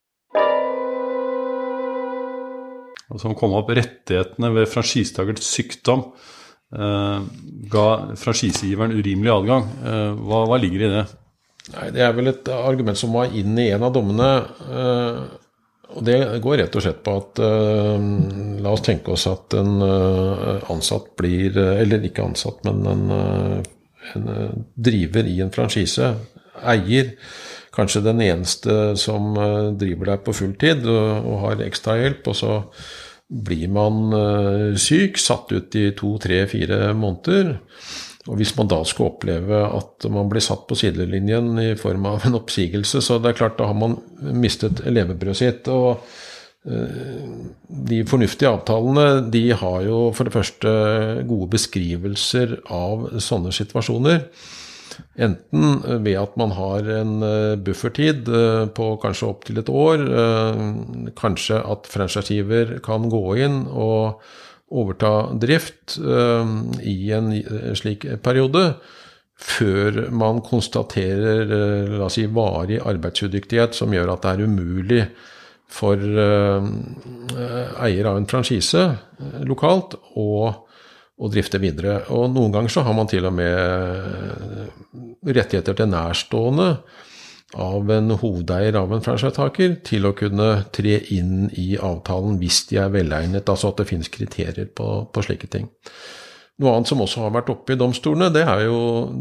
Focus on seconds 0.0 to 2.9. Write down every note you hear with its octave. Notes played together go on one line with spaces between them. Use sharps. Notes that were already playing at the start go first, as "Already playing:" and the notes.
C4 G#4 A#4 B4 D5 D#5 B5